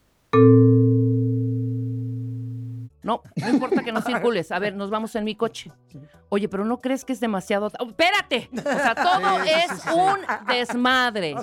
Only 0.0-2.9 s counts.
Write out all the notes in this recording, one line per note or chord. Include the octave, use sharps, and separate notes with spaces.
A#2 C4 A4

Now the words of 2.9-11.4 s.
No, no importa que no circules. A ver, nos vamos en mi coche. Oye, pero ¿no crees que es demasiado? ¡Oh, ¡Espérate! O sea, todo Sí, es sí, sí. un desmadre.